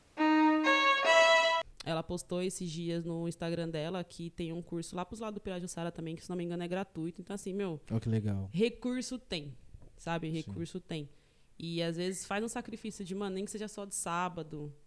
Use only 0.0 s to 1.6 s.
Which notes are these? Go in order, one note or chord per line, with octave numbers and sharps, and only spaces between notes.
D#4
C#5
E5 B5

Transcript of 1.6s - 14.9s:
ela postou esses dias no Instagram dela que tem um curso lá pros lados do Pirajussara também, que se não me engano é gratuito. Então assim, meu, Olha que legal. recurso tem, sabe? Sim. Recurso tem. E às vezes faz um sacrifício de, mano, nem que seja só de sábado.